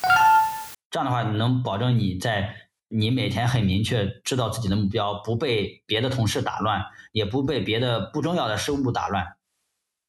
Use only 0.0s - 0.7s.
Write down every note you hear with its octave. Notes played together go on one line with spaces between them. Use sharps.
F#5
F6
A5